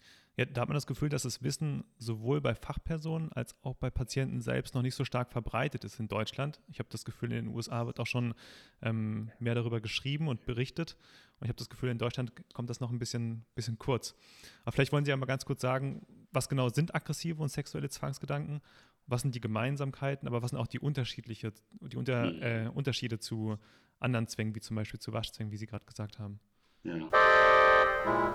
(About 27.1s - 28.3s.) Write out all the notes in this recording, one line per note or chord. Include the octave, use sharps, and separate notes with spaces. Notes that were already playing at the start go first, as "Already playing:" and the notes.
G4 A4 C5 D5 D#5 G5
A#2 G#3 E4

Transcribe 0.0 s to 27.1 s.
Ja, da hat man das Gefühl, dass das Wissen sowohl bei Fachpersonen als auch bei Patienten selbst noch nicht so stark verbreitet ist in Deutschland. Ich habe das Gefühl, in den USA wird auch schon ähm, mehr darüber geschrieben und berichtet. Und ich habe das Gefühl, in Deutschland kommt das noch ein bisschen, bisschen kurz. Aber vielleicht wollen Sie ja mal ganz kurz sagen, was genau sind aggressive und sexuelle Zwangsgedanken? Was sind die Gemeinsamkeiten, aber was sind auch die unterschiedliche, die Unter, mhm. äh, Unterschiede zu anderen Zwängen, wie zum Beispiel zu Waschzwängen, wie Sie gerade gesagt haben? Ja,